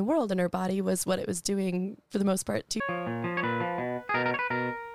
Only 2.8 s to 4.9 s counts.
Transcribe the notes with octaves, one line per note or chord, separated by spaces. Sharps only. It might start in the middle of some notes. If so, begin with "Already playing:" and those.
Already playing: C#5
F3
A#2
F3
C#5
A#2 B4
F3
B2
G#4
B2 A#4
A#4
C#5
B4
B2 A#4